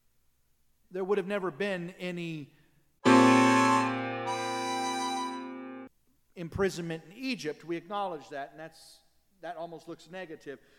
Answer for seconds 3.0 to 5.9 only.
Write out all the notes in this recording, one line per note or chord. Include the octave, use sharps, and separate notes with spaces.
A#2 C4 G4 A4 C#5 C6
G5 B5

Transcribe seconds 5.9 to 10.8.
imprisonment in Egypt. We acknowledge that, and that's, that almost looks negative.